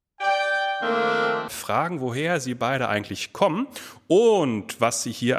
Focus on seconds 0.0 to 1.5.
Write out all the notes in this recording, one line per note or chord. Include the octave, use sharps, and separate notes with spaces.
D5 G5
D#3 F3 A3 A#3 C4 D4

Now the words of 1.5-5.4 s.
fragen, woher Sie beide eigentlich kommen und was Sie hier